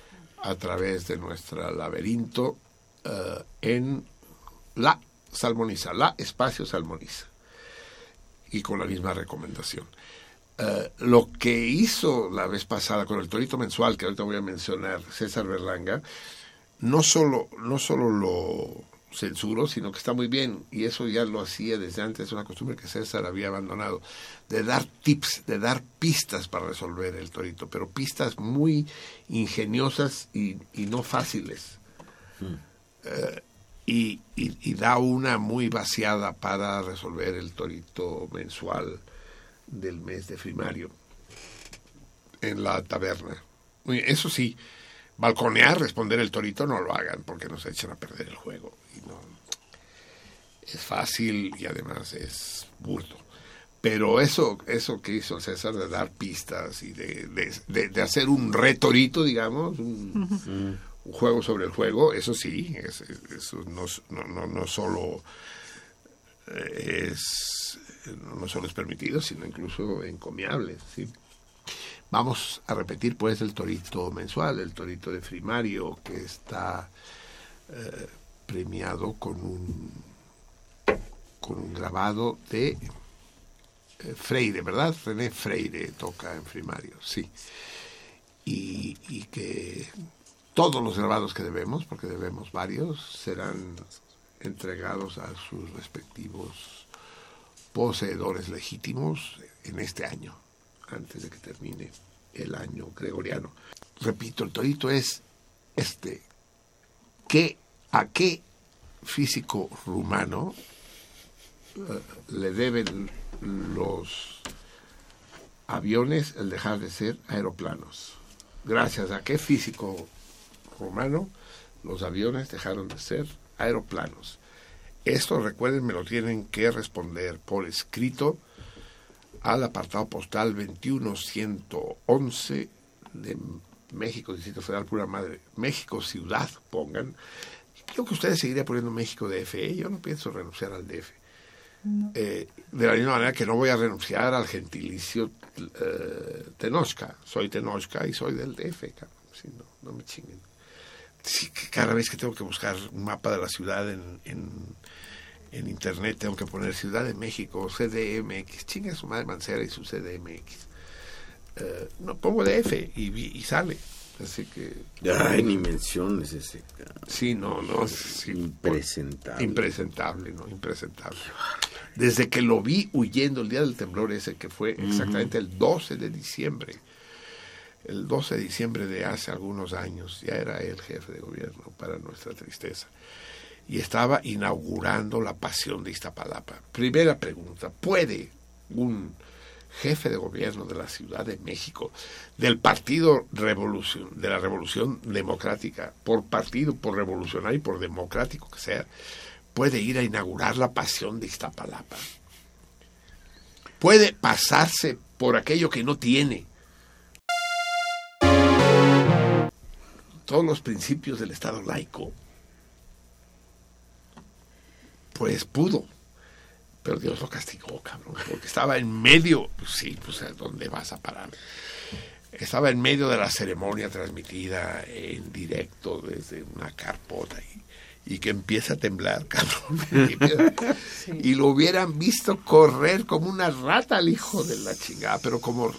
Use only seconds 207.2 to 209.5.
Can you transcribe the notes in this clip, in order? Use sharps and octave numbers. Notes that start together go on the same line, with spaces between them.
F5
F2 C#4 F4 G#4 D5
C#3 F#3 C#4 A4 B4
A#2 D#3 F3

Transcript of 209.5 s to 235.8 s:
todos los principios del Estado laico. Pues pudo. Pero Dios lo castigó, cabrón, porque estaba en medio, pues sí, pues ¿a dónde vas a parar? Estaba en medio de la ceremonia transmitida en directo desde una carpota y, y que empieza a temblar, cabrón. Y, empieza- y lo hubieran visto correr como una rata al hijo de la chingada, pero como